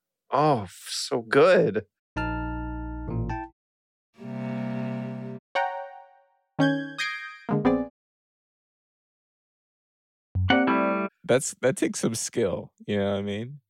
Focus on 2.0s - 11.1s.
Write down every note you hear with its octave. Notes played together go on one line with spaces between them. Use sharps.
A#1 D#4 A5 F6
A1 A#2
E4 G5 A5
C3 G3 A#3
C#5 F#5 G5 A#5
D#3 C#4 G6 G#6
D#6 G6 G#6 A#6 C7 D7
D3 G#3 A#3
A#1 B3 C4 G#4 D5
F#2
A#3 C4 G4 D5 F#5
G3 A3 E4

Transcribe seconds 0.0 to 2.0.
Oh, so good.